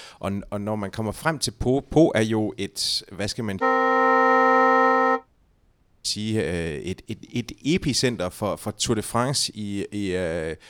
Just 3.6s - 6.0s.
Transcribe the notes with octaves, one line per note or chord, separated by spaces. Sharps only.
C4 A#4